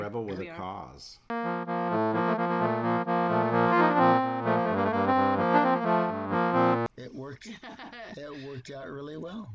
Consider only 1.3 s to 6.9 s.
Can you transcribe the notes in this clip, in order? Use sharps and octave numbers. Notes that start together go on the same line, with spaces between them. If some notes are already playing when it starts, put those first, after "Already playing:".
Already playing: A#3
F3
F3 A#3
A2 A3
F3 A#3
A3
F3 A#3
A#3
A#2 A3
F3 A#3
F3 A#3
A#2 A3
F3 A#3
F4
F3 D#4
D4
A#2 C4
A#2
F3 A3
A#3
G2 A3
A#3
A3
G2 A#3
C4
G2
F3 A#3
D4
F3 C4
A#3
F3 A3
G2
F3 A#3
A#2 C4